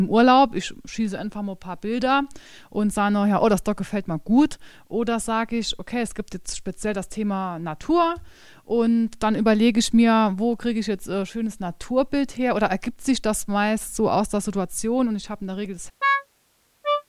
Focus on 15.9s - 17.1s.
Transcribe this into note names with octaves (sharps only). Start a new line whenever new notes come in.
C#5
D5